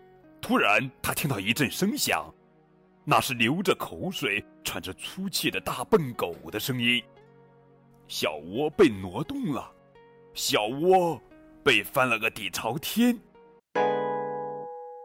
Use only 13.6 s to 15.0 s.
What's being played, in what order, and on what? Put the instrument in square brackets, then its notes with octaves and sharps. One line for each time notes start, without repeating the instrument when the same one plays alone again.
[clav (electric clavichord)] D3 G#3 B3 [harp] B4 G#5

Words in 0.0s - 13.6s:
突然，他听到一阵声响，那是流着口水、喘着粗气的大笨狗的声音。小窝被挪动了，小窝被翻了个底朝天，